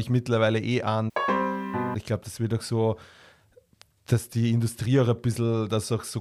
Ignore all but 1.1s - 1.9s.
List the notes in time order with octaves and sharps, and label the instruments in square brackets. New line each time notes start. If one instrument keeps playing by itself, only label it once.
[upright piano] C#5
[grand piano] G3 [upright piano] C4 C5
[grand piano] B2